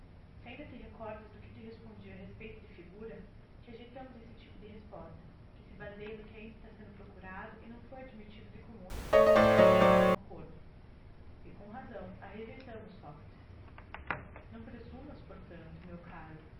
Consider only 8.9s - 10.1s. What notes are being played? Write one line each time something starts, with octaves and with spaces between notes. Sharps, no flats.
A3 C#5 D#5
D#5
A2 C5 D5
F#3 C#5 D#5
F#3 C5 D5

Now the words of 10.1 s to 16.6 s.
acordo. E com razão, a rejeitamos, Sócrates. Não presumas, portanto, meu caro,